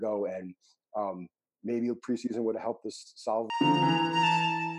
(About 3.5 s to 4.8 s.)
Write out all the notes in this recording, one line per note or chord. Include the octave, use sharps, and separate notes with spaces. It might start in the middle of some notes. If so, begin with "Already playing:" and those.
Already playing: A#5
D3 F3
E3
A#5
A5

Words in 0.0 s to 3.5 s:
go, and um, maybe preseason would have helped us solve